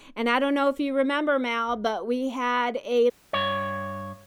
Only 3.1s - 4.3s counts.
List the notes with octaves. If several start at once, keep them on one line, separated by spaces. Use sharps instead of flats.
G2 C#5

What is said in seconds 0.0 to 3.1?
And I don't know if you remember, Mal, but we had a